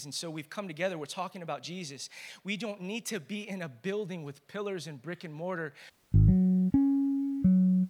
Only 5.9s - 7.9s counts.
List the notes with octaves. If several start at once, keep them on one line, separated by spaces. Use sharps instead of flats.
G#1
F#3
C#4
F#3